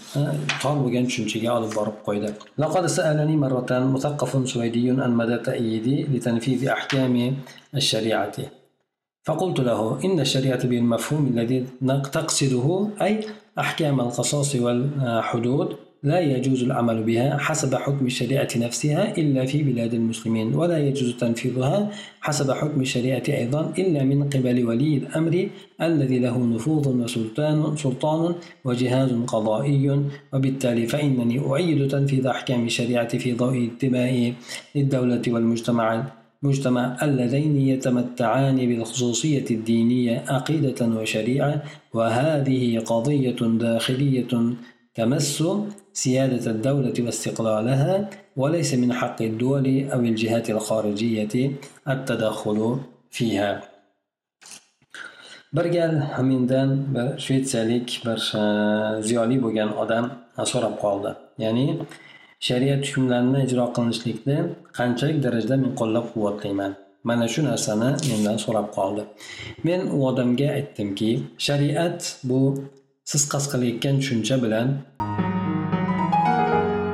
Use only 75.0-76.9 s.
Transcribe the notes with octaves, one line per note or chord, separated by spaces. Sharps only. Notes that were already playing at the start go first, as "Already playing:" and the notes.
Already playing: G#2 A#5
F#3
D#3
F#3
B5
E3 A#5
G#5
A#3 F#5
G#4
A#4
F#2 G#4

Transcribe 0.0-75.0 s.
e, tor bo'lgan tushunchaga olib borib qo'ydi لقد سألني مرة مثقف سويدي عن مدى تأييدي لتنفيذ أحكام الشريعة فقلت له إن الشريعة بالمفهوم الذي تقصده أي أحكام القصاص والحدود لا يجوز العمل بها حسب حكم الشريعة نفسها إلا في بلاد المسلمين ولا يجوز تنفيذها حسب حكم الشريعة أيضا إلا من قبل ولي الأمر الذي له نفوذ وسلطان سلطان وجهاز قضائي. وبالتالي فإنني أؤيد تنفيذ أحكام الشريعة في ضوء اتباع للدولة والمجتمع مجتمع اللذين يتمتعان بالخصوصية الدينية عقيدة وشريعة وهذه قضية داخلية تمس سيادة الدولة واستقلالها وليس من حق الدول أو الجهات الخارجية التدخل فيها. bir gal mendan bir shvetsiyalik bir ziyoli bo'lgan odam so'rab qoldi ya'ni shariat hukmlarini ijro qilinishlikni qanchalik darajada men qo'llab quvvatlayman? Mana shu narsani mendan so'rab qoldi. Men u odamga aytdimki shariat bu siz qasd qilayotgan tushuncha bilan